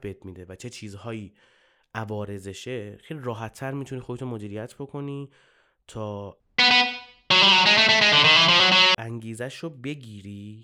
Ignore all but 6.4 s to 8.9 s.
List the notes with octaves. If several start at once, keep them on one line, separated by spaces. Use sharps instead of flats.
B3
B3
F#3
G3
F#3
G#3
A3
A3
G#3
D3
D#3
E3
F3
F#3
F#3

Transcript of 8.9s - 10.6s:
انگیزش رو بگیری